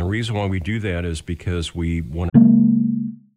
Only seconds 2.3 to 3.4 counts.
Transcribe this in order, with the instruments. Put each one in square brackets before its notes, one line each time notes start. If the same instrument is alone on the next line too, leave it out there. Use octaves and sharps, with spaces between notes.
[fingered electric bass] C#3 F#3 G#3 A#3